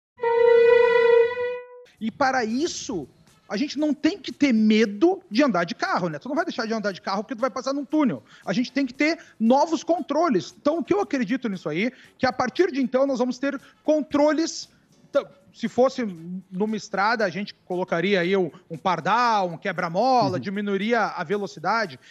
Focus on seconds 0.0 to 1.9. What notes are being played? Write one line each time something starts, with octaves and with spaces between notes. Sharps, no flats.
A#4 B4